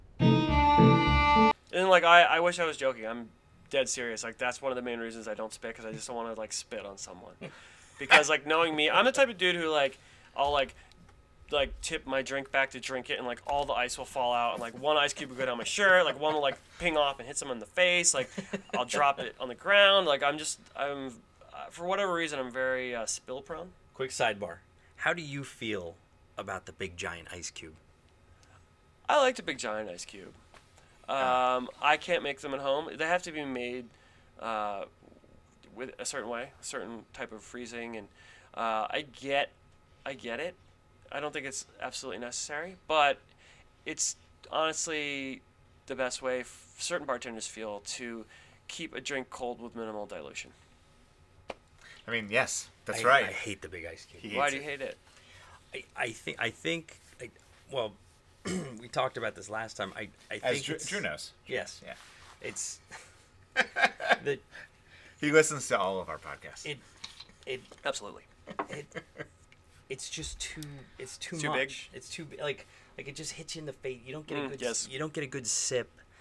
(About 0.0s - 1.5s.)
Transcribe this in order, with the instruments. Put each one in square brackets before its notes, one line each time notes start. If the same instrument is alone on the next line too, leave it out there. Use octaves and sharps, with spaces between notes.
[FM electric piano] C3 E3 A3 [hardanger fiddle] D#4
[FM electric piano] C#2 [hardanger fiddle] D4
[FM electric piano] C3 E3 A3
C#2
A3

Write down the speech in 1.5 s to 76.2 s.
And like I, I wish I was joking. I'm dead serious. Like that's one of the main reasons I don't spit because I just don't want to like spit on someone. Because like knowing me, I'm the type of dude who like I'll like like tip my drink back to drink it and like all the ice will fall out and like one ice cube will go down my shirt like one will like ping off and hit someone in the face like i'll drop it on the ground like i'm just i'm for whatever reason i'm very uh, spill prone Quick sidebar. How do you feel about the big giant ice cube? i like the big giant ice cube um, i can't make them at home they have to be made uh, with a certain way a certain type of freezing and uh, i get i get it i don't think it's absolutely necessary but it's honestly the best way f- certain bartenders feel to keep a drink cold with minimal dilution. I mean, yes, that's I, right. I hate the big ice cube. Why do you hate it? I, I think I think I, well, we talked about this last time. I I As think Drew, it's- Drew knows. Yes. Yeah. It's the He listens to all of our podcasts. it it Absolutely. it it's just too it's too Too much. big? It's too bi- like like it just hits you in the face. You don't get a Mm, good yes. you don't get a good sip,